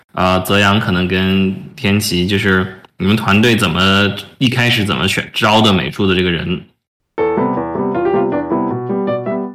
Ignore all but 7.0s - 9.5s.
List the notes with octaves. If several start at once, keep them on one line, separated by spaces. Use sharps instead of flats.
E2 A4
C3 G3 B3
E2
C3 G3 B3
E2 F4
G4
C3 G3 B3 F4
E2 D4
C3 G3 B3 E4
B2
G3 B3
B2 D5
G3 B3 E5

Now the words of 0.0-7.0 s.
呃，泽阳可能跟天琪，就是你们团队怎么一开始怎么选招的美术的这个人，